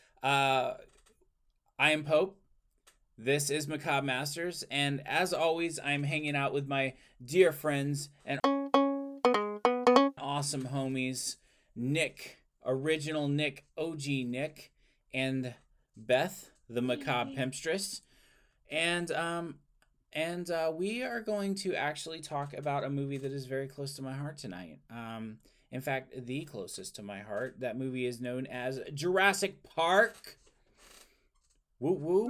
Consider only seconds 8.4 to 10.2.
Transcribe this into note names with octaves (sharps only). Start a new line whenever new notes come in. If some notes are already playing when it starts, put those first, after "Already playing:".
C#4
C#4
B3
G#3
B3
B3
C#4